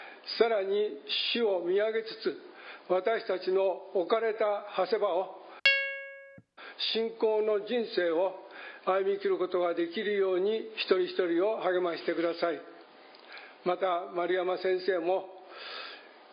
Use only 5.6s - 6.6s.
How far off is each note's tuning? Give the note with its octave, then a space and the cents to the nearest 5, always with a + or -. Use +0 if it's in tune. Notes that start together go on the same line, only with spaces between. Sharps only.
C#5 -15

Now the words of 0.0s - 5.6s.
さらに死を見上げつつ私たちの置かれた長谷場を